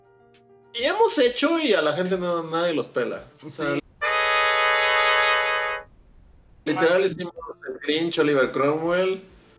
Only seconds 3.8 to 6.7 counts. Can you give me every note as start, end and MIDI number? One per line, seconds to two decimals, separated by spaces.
4.03 5.78 68
4.03 5.78 69
4.03 5.78 71
4.03 5.78 73
4.03 5.78 75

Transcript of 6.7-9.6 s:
literal hicimos el Grinch, Oliver Cromwell,